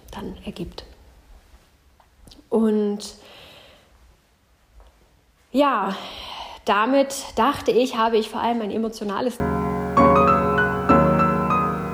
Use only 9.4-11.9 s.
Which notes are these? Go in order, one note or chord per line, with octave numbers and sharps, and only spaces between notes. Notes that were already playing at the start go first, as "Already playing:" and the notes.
Already playing: D#2 C#3 F#3
D#2 C#3 F#3 C#6
D#6
E6
F#6
D#2 D#3 F#3 E6
E6
D#6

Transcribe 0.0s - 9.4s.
dann ergibt. Und ja, damit dachte ich, habe ich vor allem ein emotionales